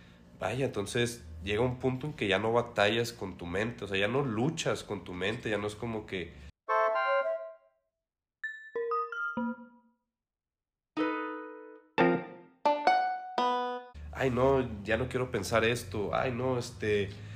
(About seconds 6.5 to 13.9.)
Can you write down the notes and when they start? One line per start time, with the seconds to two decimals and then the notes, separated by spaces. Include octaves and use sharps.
6.69 A4 C5 E5 C#6
6.95 G5 C6 F6
7.06 C#5
7.24 E5
8.44 A6
8.76 A#4
8.91 D#6
9.12 F6
9.37 A#3
10.97 D#4 A4 B4
11.98 F3 C4 A#4 A5
12.65 D4
12.87 F#5
13.38 B3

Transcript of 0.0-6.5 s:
vaya, entonces llega un punto en que ya no batallas con tu mente, o sea, ya no luchas con tu mente, ya no es como que,